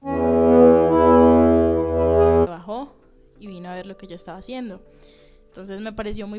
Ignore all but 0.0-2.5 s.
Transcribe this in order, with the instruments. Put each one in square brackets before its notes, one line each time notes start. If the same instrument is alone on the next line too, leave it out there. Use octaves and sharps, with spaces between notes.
[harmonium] E2 E3 C#4
B3
E2 E3 E4
E2 E3 E4
E4
G#4